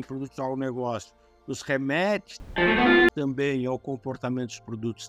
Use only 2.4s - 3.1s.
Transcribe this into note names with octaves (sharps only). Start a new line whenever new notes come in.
F3
A3
B3
F4